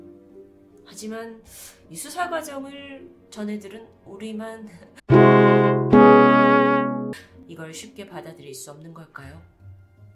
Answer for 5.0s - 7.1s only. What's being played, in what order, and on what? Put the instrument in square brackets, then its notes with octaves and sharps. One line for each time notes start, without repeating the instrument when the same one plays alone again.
[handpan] C3 E4 F#4 [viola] G#3 C5
[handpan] G#3 B3 G#4 [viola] C#4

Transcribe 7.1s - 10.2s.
이걸 쉽게 받아들일 수 없는 걸까요?